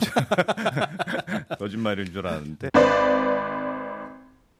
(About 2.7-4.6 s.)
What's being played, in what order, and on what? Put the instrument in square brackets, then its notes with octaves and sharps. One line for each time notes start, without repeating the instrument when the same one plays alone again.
[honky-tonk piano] G#1 B4 C5 D5